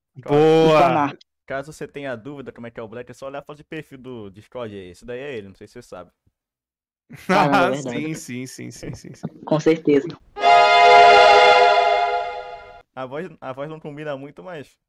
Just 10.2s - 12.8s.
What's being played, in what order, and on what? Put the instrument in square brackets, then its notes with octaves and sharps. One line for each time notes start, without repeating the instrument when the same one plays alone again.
[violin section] G#4 B4 D#5 F5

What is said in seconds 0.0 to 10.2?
Boa! Fanart. caso você tenha dúvida como é que é o Black, é só olhar a foto de perfil do Discord aí. Esse daí é ele, não sei se você sabe. É Ah, verdade. sim, sim, sim, sim, sim, sim. Com certeza.